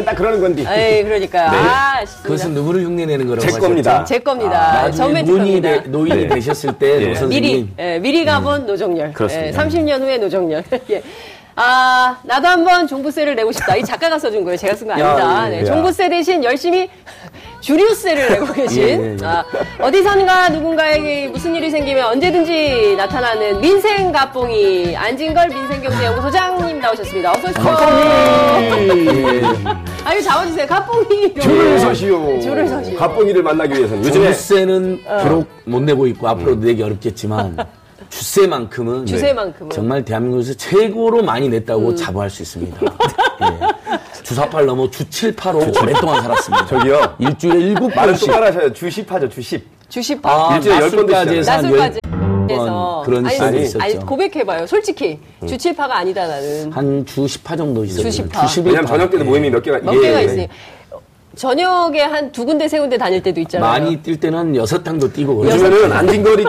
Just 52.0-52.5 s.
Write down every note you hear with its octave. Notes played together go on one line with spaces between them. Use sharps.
E2
F#2
G2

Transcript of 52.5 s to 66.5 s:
10번 해서. 그런 아니, 시절이 있었죠. 아니, 고백해봐요. 솔직히. 주칠파가 아니다, 나는. 한주 10파 정도 있었죠. 주 10파. 주 11파. 왜냐면 저녁 때도 예. 모임이 몇 개가 몇 예, 개가 예. 있으니. 저녁에 한두 군데 세 군데 다닐 때도 있잖아요. 많이 뛸 때는 여섯 탕도 뛰고. 요즘에는 앉은